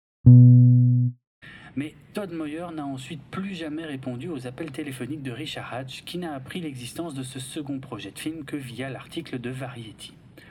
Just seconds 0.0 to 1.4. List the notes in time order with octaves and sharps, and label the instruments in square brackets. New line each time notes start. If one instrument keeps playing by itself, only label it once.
[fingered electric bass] B2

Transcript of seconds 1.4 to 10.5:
Mais Todd Moyer n'a ensuite plus jamais répondu aux appels téléphoniques de Richard Hatch, qui n'a appris l'existence de ce second projet de film que via l'article de Variety.